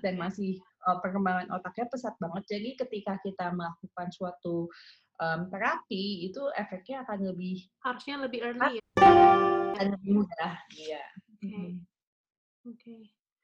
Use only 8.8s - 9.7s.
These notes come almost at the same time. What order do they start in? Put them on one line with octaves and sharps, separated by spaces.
D5 G4 F4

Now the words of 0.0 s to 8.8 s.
dan masih uh, perkembangan otaknya pesat banget. Jadi ketika kita melakukan suatu um, terapi itu efeknya akan lebih harusnya lebih early